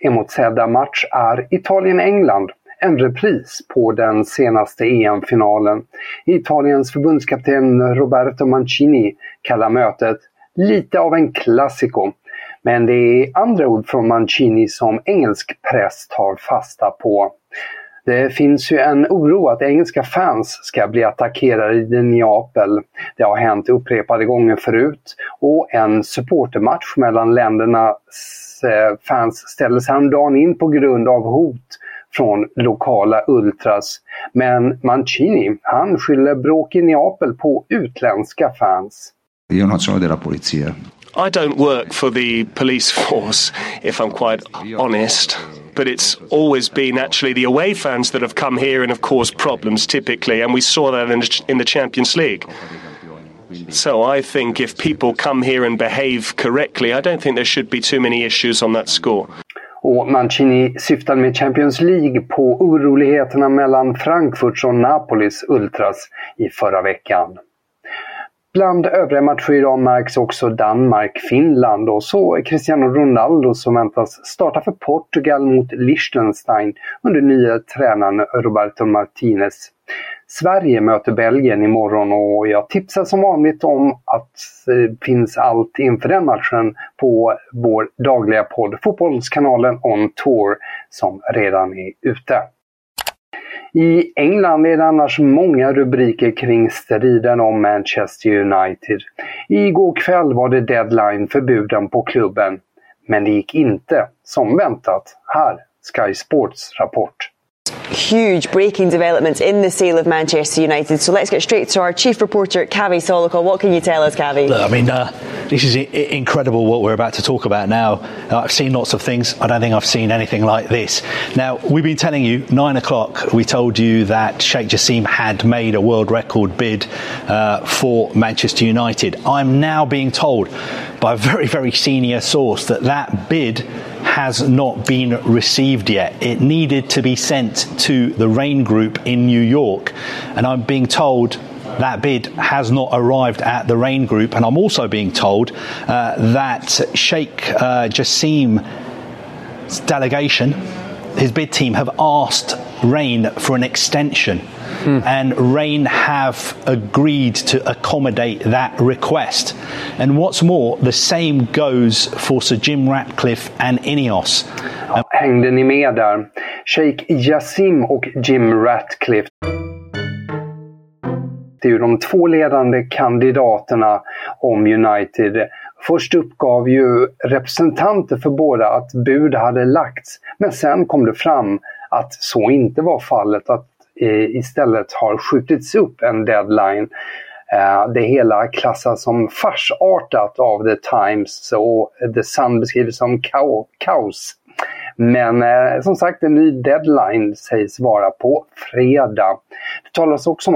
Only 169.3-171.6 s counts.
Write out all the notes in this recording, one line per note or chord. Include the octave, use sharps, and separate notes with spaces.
F2 D#3 E4 B4 D6 D7
G#2 D3 F#6 A6 C#7
D#3 A4
C3 F3 B3 C4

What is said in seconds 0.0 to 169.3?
emotsedda match är Italien-England. En repris på den senaste EM-finalen. Italiens förbundskapten Roberto Mancini kallar mötet lite av en klassiko. Men det är andra ord från Mancini som engelsk press tar fasta på. Det finns ju en oro att engelska fans ska bli attackerade i Neapel. Det har hänt upprepade gånger förut och en supportermatch mellan ländernas eh, fans ställdes häromdagen in på grund av hot från lokala ultras. Men Mancini, han skyller bråk i Neapel på utländska fans. Io non sono della polizia. I don't work for the police force, if I'm quite honest. But it's always been actually the away fans that have come here and have caused problems typically, and we saw that in in the Champions League. So I think if people come here and behave correctly, I don't think there should be too many issues on that score. Och Mancini syftade med Champions League på oroligheterna mellan Frankfurts och Napolis ultras i förra veckan. Bland övriga matcher idag märks också Danmark-Finland och så Cristiano Ronaldo som väntas starta för Portugal mot Liechtenstein under nya tränaren Roberto Martinez. Sverige möter Belgien imorgon och jag tipsar som vanligt om att det finns allt inför den matchen på vår dagliga podd Fotbollskanalen On Tour som redan är ute. I England är det annars många rubriker kring striden om Manchester United. Igår kväll var det deadline för buden på klubben. Men det gick inte som väntat. Här Sky Sports rapport. huge breaking developments in the sale of Manchester United. So let's get straight to our chief reporter, Cavi Solikol. What can you tell us, Cavi? Look, I mean, uh, this is incredible what we're about to talk about now. Uh, I've seen lots of things. I don't think I've seen anything like this. Now, we've been telling you, nine o'clock, we told you that Sheikh Jassim had made a world record bid uh, for Manchester United. I'm now being told by a very, very senior source that that bid has not been received yet. It needed to be sent to the Rain Group in New York, and I'm being told that bid has not arrived at the Rain Group, and I'm also being told uh, that Sheikh uh, Jassim's delegation, his bid team, have asked Rain for an extension. And Rain have agreed to accommodate that request. And what's more, the same goes for Sir Jim Ratcliffe and Ineos. Hängde ni med där? Sheikh Jassim och Jim Ratcliffe,